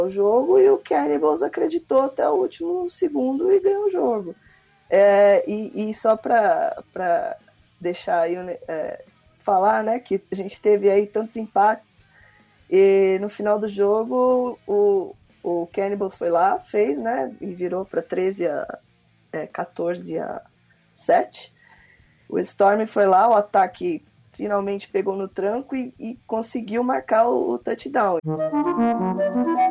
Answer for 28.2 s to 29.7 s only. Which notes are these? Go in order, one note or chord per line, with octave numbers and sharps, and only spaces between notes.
D#3
D#5
D4
F4
A#3
F#3
D5
B3
E4
F#5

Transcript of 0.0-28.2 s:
o jogo e o Cannibals acreditou até o último segundo e ganhou o jogo. É, e, e, só para deixar aí, é, falar, né, que a gente teve aí tantos empates e no final do jogo o, o Cannibals foi lá, fez, né, e virou para 13 a é, 14 a 7. O Storm foi lá, o ataque finalmente pegou no tranco e, e conseguiu marcar o, o, touchdown.